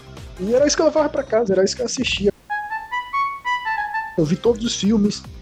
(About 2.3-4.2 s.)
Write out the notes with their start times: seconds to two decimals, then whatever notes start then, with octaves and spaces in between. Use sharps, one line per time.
2.50 G#5
2.71 A5
2.92 B5
3.13 C#6
3.46 B5
3.66 A5
3.78 G#5
3.94 A5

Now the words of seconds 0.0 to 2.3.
E era isso que eu levava pra casa, era isso que eu assistia.